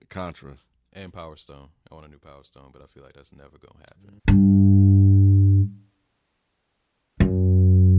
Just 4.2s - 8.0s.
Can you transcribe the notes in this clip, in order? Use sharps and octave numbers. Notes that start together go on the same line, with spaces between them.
G2
F#2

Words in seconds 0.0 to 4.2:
Contra. And Power Stone. I want a new Power Stone, but I feel like that's never gonna happen.